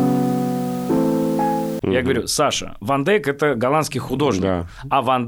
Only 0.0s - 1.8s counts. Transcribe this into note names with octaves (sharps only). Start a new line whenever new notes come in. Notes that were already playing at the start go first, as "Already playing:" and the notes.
Already playing: C#3 F#3 B3
E3 A3 C4
G#5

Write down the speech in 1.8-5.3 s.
Угу. Я говорю, Саша, Ван Дейк– это голландский художник, да. а Ван